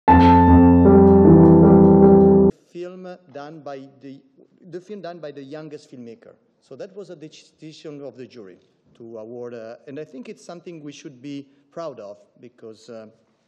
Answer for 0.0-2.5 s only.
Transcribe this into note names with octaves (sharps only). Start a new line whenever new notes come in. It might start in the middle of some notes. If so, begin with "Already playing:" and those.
F2 A5
F2
G3
E3
G3
G3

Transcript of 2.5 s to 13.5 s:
film done by the, the film done by the youngest filmmaker. So that was a decision of the jury to award, uh, and I think it's something we should be proud of because uh,